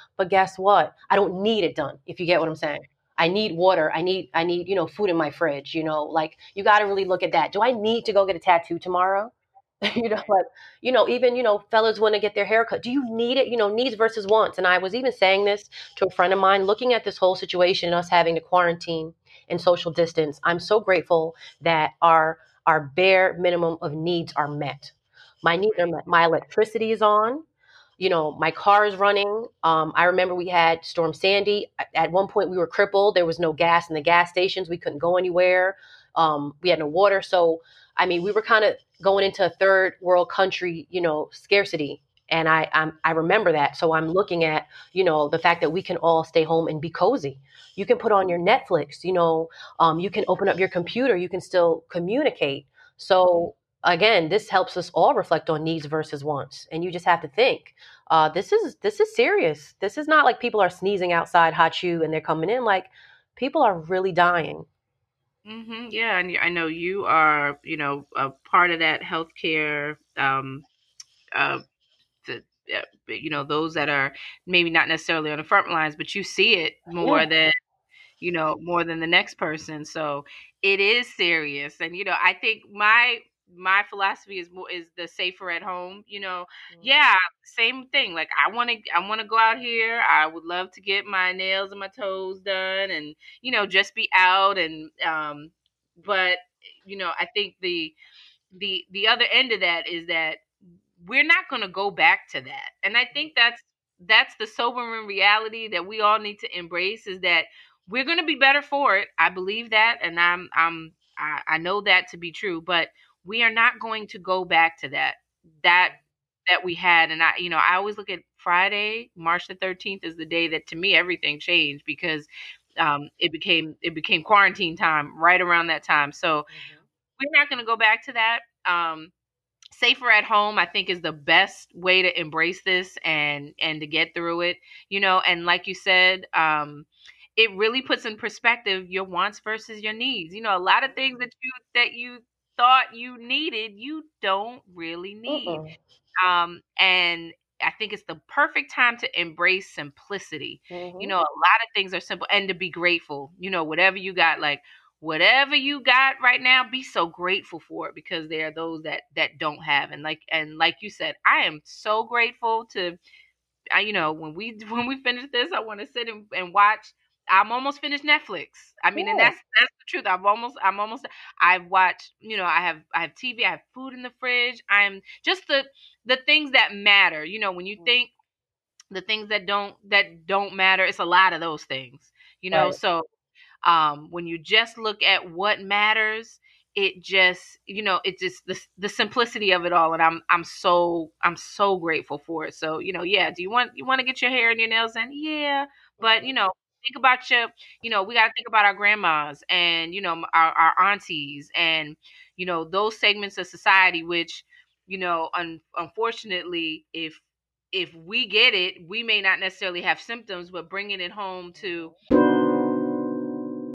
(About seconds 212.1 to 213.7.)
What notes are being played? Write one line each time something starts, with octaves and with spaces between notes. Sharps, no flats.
B3 D4 D#4 F#4 B4 C5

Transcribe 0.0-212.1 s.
But guess what? I don't need it done, if you get what I'm saying. I need water. I need, I need, you know, food in my fridge, you know, like you got to really look at that. Do I need to go get a tattoo tomorrow? you know, like, you know, even, you know, fellas want to get their hair cut. Do you need it? You know, needs versus wants. And I was even saying this to a friend of mine, looking at this whole situation, us having to quarantine and social distance. I'm so grateful that our our bare minimum of needs are met. My are met. My electricity is on. You know, my car is running. Um, I remember we had Storm Sandy. At one point, we were crippled. There was no gas in the gas stations. We couldn't go anywhere. Um, we had no water. So, I mean, we were kind of going into a third world country, you know, scarcity. And I I'm, I remember that. So I'm looking at, you know, the fact that we can all stay home and be cozy. You can put on your Netflix, you know, um, you can open up your computer, you can still communicate. So again, this helps us all reflect on needs versus wants. And you just have to think, uh, this is this is serious. This is not like people are sneezing outside hot shoe and they're coming in. Like people are really dying. Mm-hmm. Yeah, and I know you are, you know, a part of that healthcare. Um, uh, the, uh, you know, those that are maybe not necessarily on the front lines, but you see it more yeah. than, you know, more than the next person. So it is serious, and you know, I think my my philosophy is more is the safer at home you know mm-hmm. yeah same thing like i want to i want to go out here i would love to get my nails and my toes done and you know just be out and um but you know i think the the the other end of that is that we're not going to go back to that and i think that's that's the sobering reality that we all need to embrace is that we're going to be better for it i believe that and i'm i'm I, I know that to be true but we are not going to go back to that that that we had. And i you know i always look at friday march the 13th is the day that to me everything changed because um, it became it became quarantine time right around that time. So mm-hmm. we're not going to go back to that. Um, safer at home i think is the best way to embrace this and and to get through it you know? And like you said um, it really puts in perspective your wants versus your needs. You know, a lot of things that you that you thought you needed, you don't really need. Um, and I think it's the perfect time to embrace simplicity. Mm-hmm. You know, a lot of things are simple and to be grateful. You know, whatever you got, like whatever you got right now, be so grateful for it because there are those that that don't have. And like and like you said, I am so grateful to I, you know, when we when we finish this, I want to sit and, and watch I'm almost finished Netflix. I mean, and that's that's the truth. I've almost I'm almost I've watched, you know, I have I have TV, I have food in the fridge. I'm just the the things that matter. You know, when you mm. think the things that don't that don't matter, it's a lot of those things. You know, right. so um when you just look at what matters, it just you know it just the, the simplicity of it all and i'm i'm so i'm so grateful for it so you know yeah do you want you want to get your hair and your nails done yeah but you know think about your, you know, we got to think about our grandmas and, you know, our, our aunties and, you know, those segments of society, which, you know, un- unfortunately, if, if we get it, we may not necessarily have symptoms, but bringing it home to,